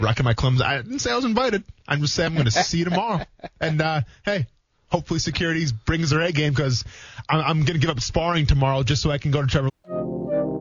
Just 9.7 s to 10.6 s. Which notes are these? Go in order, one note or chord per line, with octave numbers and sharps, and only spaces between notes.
D2 C3 F3 D#5
C2 C3 D#3 D5